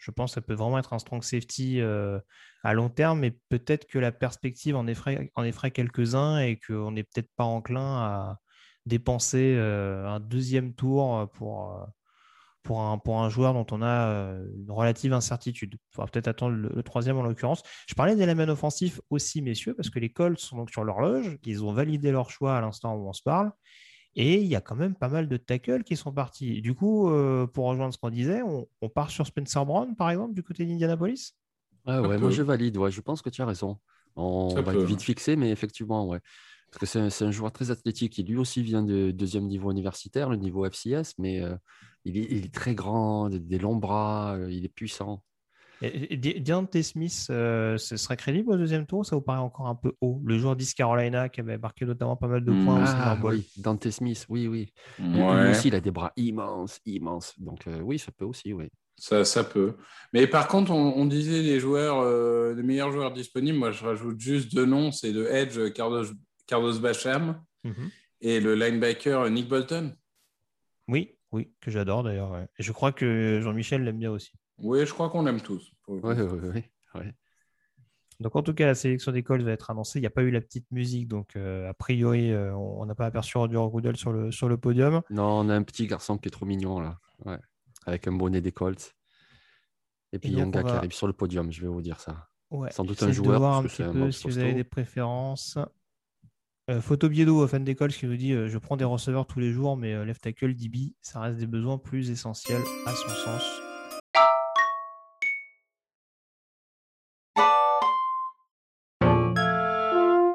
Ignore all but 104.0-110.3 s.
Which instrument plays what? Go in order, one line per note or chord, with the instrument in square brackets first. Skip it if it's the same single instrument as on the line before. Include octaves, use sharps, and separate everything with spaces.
[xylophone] E5 G5 A#5 D6 E6
C#6 A#6
C#7
[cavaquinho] B4 D5 F#5 A5
C6
[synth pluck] E2 A#2 F3 [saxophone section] D3 C#4 D5
[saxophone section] A3 E5 F5 [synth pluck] G#6
[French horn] F4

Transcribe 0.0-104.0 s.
Je pense que ça peut vraiment être un strong safety euh, à long terme, mais peut-être que la perspective en effraie, en effraie quelques-uns et qu'on n'est peut-être pas enclin à dépenser euh, un deuxième tour pour, euh, pour, un, pour un joueur dont on a euh, une relative incertitude. Il faudra peut-être attendre le, le troisième en l'occurrence. Je parlais d'éléments offensifs aussi, messieurs, parce que les Colts sont donc sur l'horloge. Ils ont validé leur choix à l'instant où on se parle. Et il y a quand même pas mal de tackles qui sont partis. Du coup, euh, pour rejoindre ce qu'on disait, on, on part sur Spencer Brown, par exemple, du côté d'Indianapolis? Ouais, ouais, moi je valide, ouais, je pense que tu as raison. On Ça va peut, être vite ouais. fixé, mais effectivement, ouais. Parce que c'est un, joueur très athlétique qui lui aussi vient de deuxième niveau universitaire, le niveau FCS, mais euh, il, est, il est très grand, des, des longs bras, euh, il est puissant. Et- et Deontay Smith, euh, ce serait crédible au deuxième tour? Ou ça vous paraît encore un peu haut? Le joueur d'East Carolina qui avait marqué notamment pas mal de points au Ah oui, Dante Smith, oui, oui. Lui Ouais, aussi, il a des bras immenses, immenses. Donc euh, oui, ça peut aussi, oui. ça, ça peut. Mais par contre, on, on disait les joueurs, euh, les meilleurs joueurs disponibles. Moi, je rajoute juste deux noms c'est de Edge, Carlos, Carlos Bacham Mhm. et le linebacker Nick Bolton. Oui, oui, que j'adore d'ailleurs. ouais. Et je crois que Jean-Michel l'aime bien aussi. Oui, je crois qu'on l'aime tous. ouais, ouais, ouais. Donc en tout cas, la sélection d'école va être annoncée. Il n'y a pas eu la petite musique, donc euh, a priori, euh, on n'a pas aperçu Roger Goodell sur le, sur le podium. Non, on a un petit garçon qui est trop mignon là, ouais. avec un bonnet des Colts. Et puis il y a un gars qui arrive sur le podium, je vais vous dire ça. Ouais, Sans doute un de joueur, voir un petit si vous avez des préférences. Euh, photo Biedo, fan d'école, qui nous dit euh, Je prends des receveurs tous les jours, mais euh, left tackle, DB, ça reste des besoins plus essentiels à son sens.